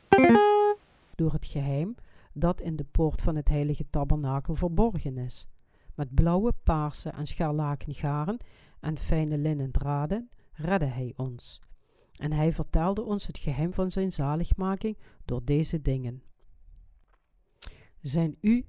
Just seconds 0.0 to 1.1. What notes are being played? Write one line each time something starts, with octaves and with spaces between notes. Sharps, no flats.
G4
C4
F4
A#3
G#4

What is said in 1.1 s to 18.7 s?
door het geheim dat in de poort van het heilige tabernakel verborgen is. Met blauwe, paarse en scharlaken garen en fijne linnen draden redde Hij ons. En Hij vertelde ons het geheim van zijn zaligmaking door deze dingen. Zijn u